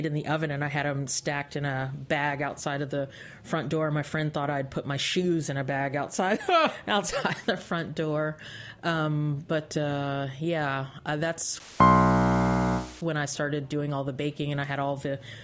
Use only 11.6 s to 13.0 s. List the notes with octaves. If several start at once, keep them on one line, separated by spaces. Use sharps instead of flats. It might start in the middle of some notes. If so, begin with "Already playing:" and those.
B1 C6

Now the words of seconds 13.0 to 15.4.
when I started doing all the baking, and I had all the